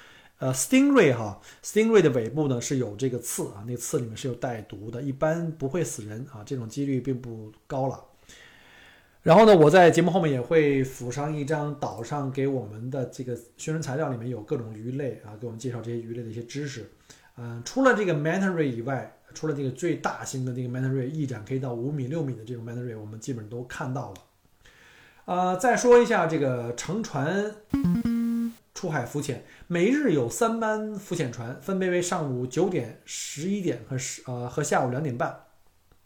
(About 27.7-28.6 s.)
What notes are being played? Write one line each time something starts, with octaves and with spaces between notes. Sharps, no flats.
C#4
F3
A#3
A#3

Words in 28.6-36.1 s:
出海浮潜，每日有三班浮潜船，分别为上午九点、十一点和十呃和下午两点半。